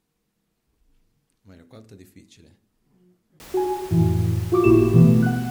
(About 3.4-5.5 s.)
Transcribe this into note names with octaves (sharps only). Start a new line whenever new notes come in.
F#4 G#5
F2 A2 E3
F4 F#4 C#6 D6
G1 A2 A#3 E4 G4 E7
B2 E3 A3 B3
F#5 F#6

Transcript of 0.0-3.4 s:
O meglio, quanto è difficile?